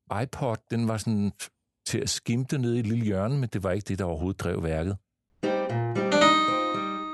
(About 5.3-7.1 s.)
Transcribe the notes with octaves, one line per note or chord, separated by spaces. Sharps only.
G3 C4 D#4 G4
A#2
G3 C4 D#4 G4
D4
G3 D#4
C4 F4
G3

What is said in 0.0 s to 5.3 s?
iPod, den var sådan til at skimte ned i et lille hjørne, men det var ikke det, der overhovedet drev værket.